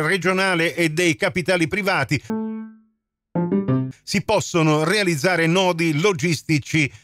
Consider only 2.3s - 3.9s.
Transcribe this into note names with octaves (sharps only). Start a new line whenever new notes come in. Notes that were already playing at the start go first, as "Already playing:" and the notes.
Already playing: A3
F3
G3
C3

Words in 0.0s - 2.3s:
regionale e dei capitali privati,